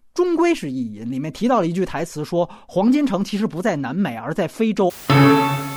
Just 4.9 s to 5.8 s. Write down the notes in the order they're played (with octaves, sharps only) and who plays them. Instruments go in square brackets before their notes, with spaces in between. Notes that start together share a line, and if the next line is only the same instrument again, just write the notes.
[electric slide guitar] C#3 [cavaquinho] A4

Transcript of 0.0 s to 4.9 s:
终归是意淫，里面提到了一句台词，说黄金城其实不在南美，而在非洲。